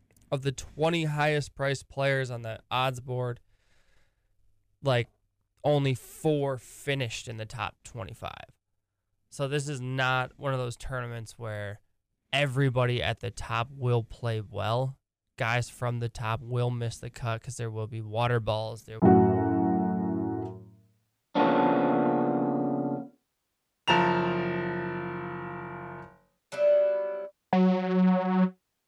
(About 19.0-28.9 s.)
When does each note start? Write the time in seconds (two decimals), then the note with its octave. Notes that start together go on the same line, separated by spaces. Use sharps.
19.02 F#2 A2 F#4
21.35 C#3 F3 A#3 B3 C#4 D4
23.88 F#1 F3 A5 A#5 F7
26.52 F#3 G3 B3 E4
27.53 F#3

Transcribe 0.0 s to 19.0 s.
of the 20 highest priced players on the odds board, like only four finished in the top 25. So this is not one of those tournaments where everybody at the top will play well. Guys from the top will miss the cut because there will be water balls, there